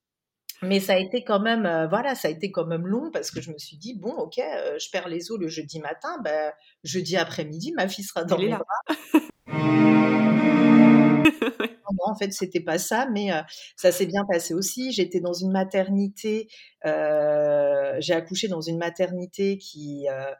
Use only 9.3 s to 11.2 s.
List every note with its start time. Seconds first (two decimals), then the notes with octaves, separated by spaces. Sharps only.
9.50 C3 D#3 A3 D#4
10.29 D3 F#3 A#3 D#4